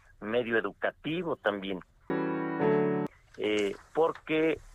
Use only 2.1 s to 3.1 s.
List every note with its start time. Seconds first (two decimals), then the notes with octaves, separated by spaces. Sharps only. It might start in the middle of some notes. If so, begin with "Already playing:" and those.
Already playing: E3 G3 C#4 F#4 A4
2.60 D3 F#3 A3